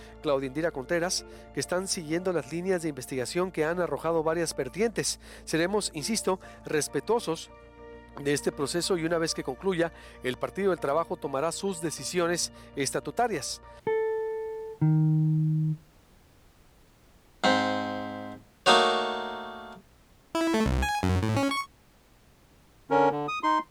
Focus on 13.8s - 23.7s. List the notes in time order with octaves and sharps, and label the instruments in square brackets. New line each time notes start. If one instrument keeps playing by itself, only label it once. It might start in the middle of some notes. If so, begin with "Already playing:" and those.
[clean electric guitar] A4
D#3
[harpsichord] G#2 C4
A3 A#3 D#4 F#4 C#5
[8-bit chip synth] E4
A3
C2
G#5
F#2
A2
C#4
C#6
[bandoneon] D3 C#4 A#4
D3
D#6
D#4 C6